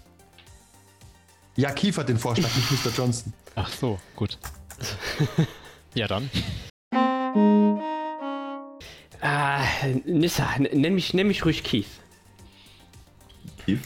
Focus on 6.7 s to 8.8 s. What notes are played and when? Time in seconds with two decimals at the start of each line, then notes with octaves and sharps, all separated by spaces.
6.92 A#3 C4
7.35 G#3 D#4
7.77 D#4
8.20 C#4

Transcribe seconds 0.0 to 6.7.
Ja, Keith hat den Vorschlag, nicht Mr. Johnson. Ach so, gut. ja, dann.